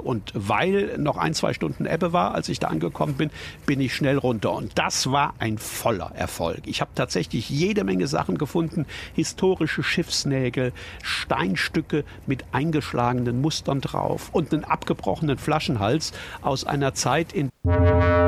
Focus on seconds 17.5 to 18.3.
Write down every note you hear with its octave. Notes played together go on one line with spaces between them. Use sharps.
F2
F2
F2